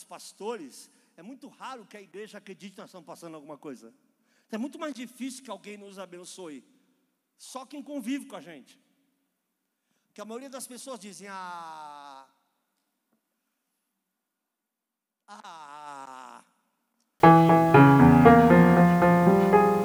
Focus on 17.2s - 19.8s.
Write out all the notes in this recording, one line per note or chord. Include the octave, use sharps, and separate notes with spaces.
E3
E3
C#3
E2
A#3
F3
F3
F3
G3
G#4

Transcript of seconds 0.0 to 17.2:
pastores, é muito raro que a igreja acredite que nós estamos passando alguma coisa. É muito mais difícil que alguém nos abençoe. Só quem convive com a gente. Que a maioria das pessoas dizem: Ah, ah,